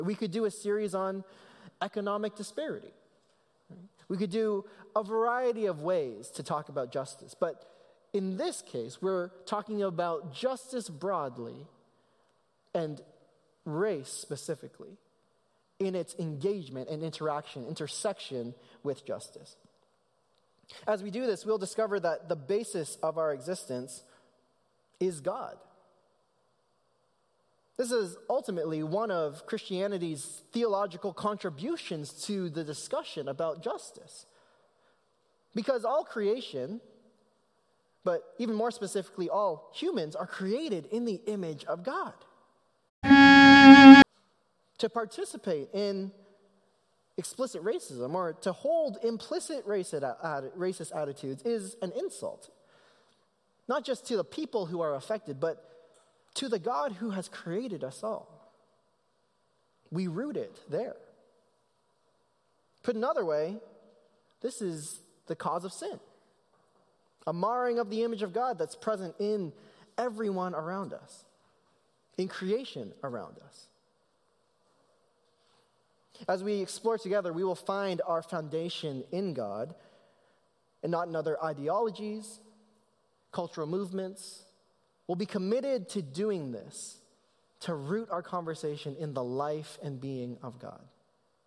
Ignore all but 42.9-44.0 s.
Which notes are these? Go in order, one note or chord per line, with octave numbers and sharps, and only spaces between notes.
C#4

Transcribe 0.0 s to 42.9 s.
We could do a series on economic disparity. Right? We could do a variety of ways to talk about justice. But in this case, we're talking about justice broadly and race specifically in its engagement and interaction, intersection with justice. As we do this, we'll discover that the basis of our existence is God. This is ultimately one of Christianity's theological contributions to the discussion about justice. Because all creation, but even more specifically, all humans are created in the image of God